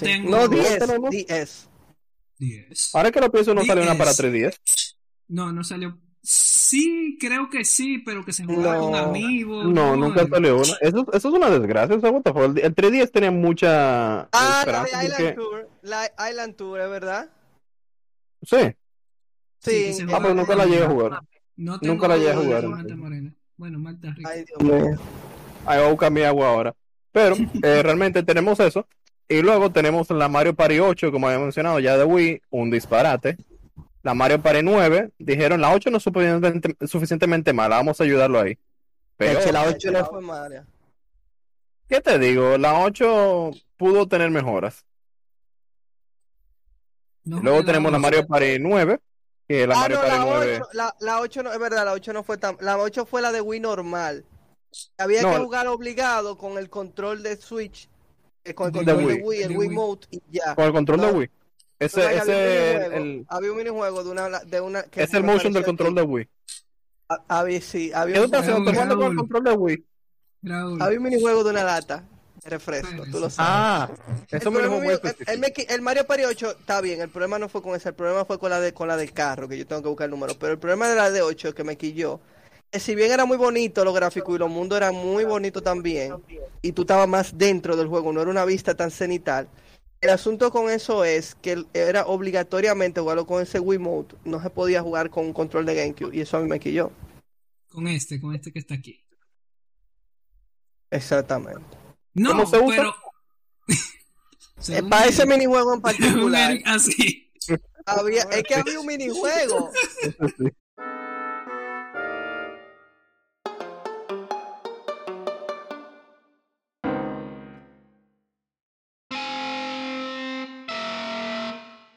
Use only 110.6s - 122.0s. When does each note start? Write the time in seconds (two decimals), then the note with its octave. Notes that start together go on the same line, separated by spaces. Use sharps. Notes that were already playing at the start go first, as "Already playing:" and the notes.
110.78 G#3 B3 C4 D4 D#4 A4
111.47 B3 F#4 A4
111.94 D#2 A2 G4 D5 D#5 F5
113.46 G#4
113.60 F3
113.85 A4
114.09 G3
114.31 G#5
114.65 A#4
114.88 D5
115.07 F#3
115.27 D5
115.49 D5
115.71 D4
116.84 C#2 D#3 B3 C4
119.11 C4 G#5
120.69 A#3 E5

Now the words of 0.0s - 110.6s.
tengo- No, ¿No 10, tenemos? 10. 10. ahora que lo pienso, no salió una para 10. 3DS. No, no salió. Sí, creo que sí, pero que se jugaba No. con amigos. No, nunca salió una. Eso, eso es una desgracia. the fuck. El, el 3DS tenía mucha Ah, la esperanza. de Island porque- Tour. La Island Tour, ¿es verdad? Sí, Sí, Sí. que ah, pero nunca la llegué a jugar. No Nunca la llegué a jugar. Bueno, Marta Rica. Ay, Dios mío. Ahí voy a buscar mi agua ahora. Pero eh, realmente tenemos eso. Y luego tenemos la Mario Party 8, como había mencionado ya de Wii, un disparate. La Mario Party 9, dijeron la 8 no es suficientemente, suficientemente mala, vamos a ayudarlo ahí. Pero, la 8 no fue mala. ¿qué te digo? La 8 pudo tener mejoras. No Luego jugué tenemos la ocho. Mario Party 9, que la ah, Mario no, Party la 9. 8, la, la 8 no, es verdad, la 8 no fue tan, la 8 fue la de Wii normal. Había No. que jugar obligado con el control de Switch, eh, con el De control de Wii. Wii, el De Wii Wii. Mode y ya. Con el control de No. Wii. Ese, ahí había un ese el, había un minijuego de una, de una que es el motion del control que- de Wii. Había, sí, había ¿Qué tú un, jugando con el control de Wii? Raúl, había un minijuego de una lata de refresco, tú lo sabes. Ah, El, eso muy mío- el- el el Mario Party 8 está bien, el problema no fue con ese, el problema fue con la de con la del carro, que yo tengo que buscar el número, pero el problema de la de 8 que me quilló, que si bien era muy bonito los gráficos y los mundos eran muy bonitos también, y tú estabas más dentro del juego, no era una vista tan cenital, el asunto con eso es que era obligatoriamente jugarlo con ese Wii Mode, no se podía jugar con un control de GameCube, y eso a mí me quilló. con este, con este que está aquí. Exactamente. No, ¿Cómo se usa? pero. Eh, para ese minijuego en particular, así. había, es que había un minijuego.